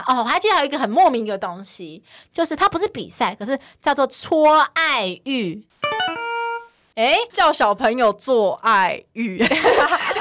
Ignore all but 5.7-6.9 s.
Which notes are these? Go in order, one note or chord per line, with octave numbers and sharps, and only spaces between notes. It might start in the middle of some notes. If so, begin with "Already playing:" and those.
D5
A4
F#5
E4
A#4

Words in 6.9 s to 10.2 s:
哎，叫小朋友做爱玉。